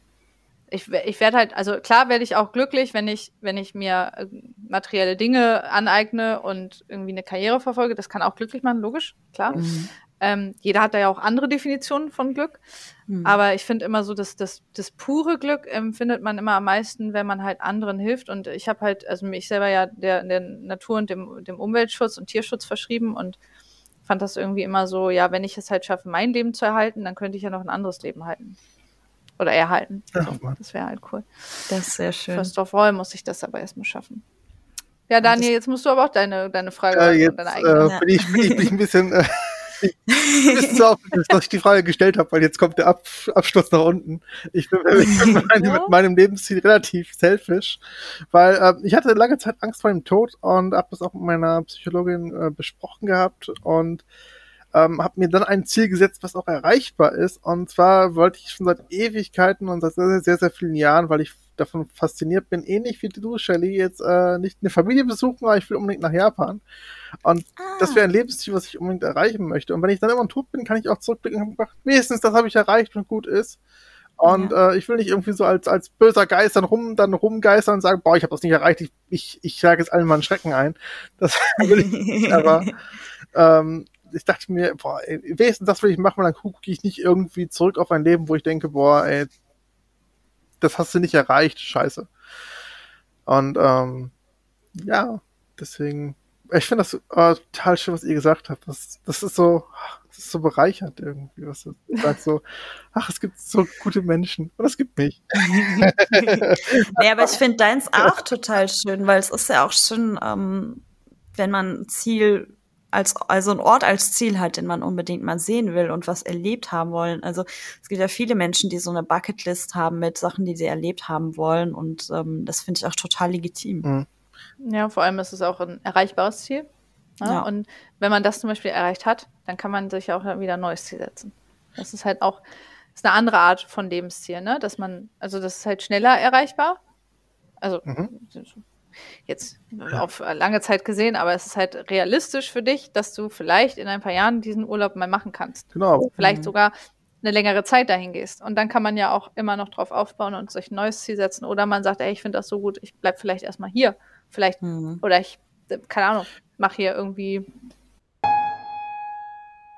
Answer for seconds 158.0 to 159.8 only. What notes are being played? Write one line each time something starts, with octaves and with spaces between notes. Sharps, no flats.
G#5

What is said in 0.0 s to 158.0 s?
ich, ich werde halt, also klar werde ich auch glücklich, wenn ich, wenn ich mir äh, materielle Dinge aneigne und irgendwie eine Karriere verfolge. Das kann auch glücklich machen, logisch, klar. Mhm. Ähm, jeder hat da ja auch andere Definitionen von Glück. Mhm. Aber ich finde immer so, dass das, das pure Glück empfindet man immer am meisten, wenn man halt anderen hilft. Und ich habe halt, also mich selber ja der, der Natur und dem, dem Umweltschutz und Tierschutz verschrieben und fand das irgendwie immer so, ja, wenn ich es halt schaffe, mein Leben zu erhalten, dann könnte ich ja noch ein anderes Leben halten. Oder erhalten. Ach, Mann. Das wäre halt cool. Das ist sehr schön. First of all muss ich das aber erstmal schaffen. Ja, Daniel, jetzt musst du aber auch deine, deine Frage beantworten, jetzt deine eigene. äh, bin, ich, bin, ich, bin ich ein bisschen, äh, so aufgeregt, dass ich die Frage gestellt habe, weil jetzt kommt der Ab Abschluss nach unten. Ich bin, ich bin mit, meinem, mit meinem Lebensziel relativ selfish, weil äh, ich hatte lange Zeit Angst vor dem Tod und habe das auch mit meiner Psychologin äh, besprochen gehabt und ähm, habe mir dann ein Ziel gesetzt, was auch erreichbar ist. Und zwar wollte ich schon seit Ewigkeiten und seit sehr, sehr, sehr, sehr vielen Jahren, weil ich davon fasziniert bin, ähnlich wie du, Shelly, jetzt äh, nicht eine Familie besuchen, aber ich will unbedingt nach Japan. Und das wäre ein Lebensziel, was ich unbedingt erreichen möchte. Und wenn ich dann immer tot bin, kann ich auch zurückblicken und sagen, wenigstens das habe ich erreicht und gut ist. Und äh, ich will nicht irgendwie so als, als böser Geist dann rum, dann rumgeistern und sagen, boah, ich habe das nicht erreicht, ich, ich, ich sage jetzt allen mal einen Schrecken ein. Das will ich nicht, aber ähm, ich dachte mir, boah, ey, wenigstens das will ich machen, weil dann gucke ich nicht irgendwie zurück auf ein Leben, wo ich denke, boah, ey, das hast du nicht erreicht, scheiße. Und ähm, ja, deswegen, ich finde das äh, total schön, was ihr gesagt habt. Das, das ist so, das ist so bereichernd irgendwie, was du sagst so, ach, es gibt so gute Menschen und es gibt mich. nee, aber ich finde deins auch total schön, weil es ist ja auch schön, ähm, wenn man ein Ziel als, also ein Ort als Ziel hat, den man unbedingt mal sehen will und was erlebt haben wollen. Also es gibt ja viele Menschen, die so eine Bucketlist haben mit Sachen, die sie erlebt haben wollen und ähm, das finde ich auch total legitim. Mhm. Ja, vor allem ist es auch ein erreichbares Ziel. Ne? Ja. Und wenn man das zum Beispiel erreicht hat, dann kann man sich auch wieder ein neues Ziel setzen. Das ist halt auch ist eine andere Art von Lebensziel, ne? Dass man, also das ist halt schneller erreichbar. Also Mhm. Jetzt auf lange Zeit gesehen, aber es ist halt realistisch für dich, dass du vielleicht in ein paar Jahren diesen Urlaub mal machen kannst. Genau. Vielleicht Mhm. sogar eine längere Zeit dahin gehst. Und dann kann man ja auch immer noch drauf aufbauen und sich ein neues Ziel setzen. Oder man sagt, ey, ich finde das so gut, ich bleib vielleicht erstmal hier. Vielleicht Mhm. oder ich, äh, keine Ahnung, mache hier irgendwie,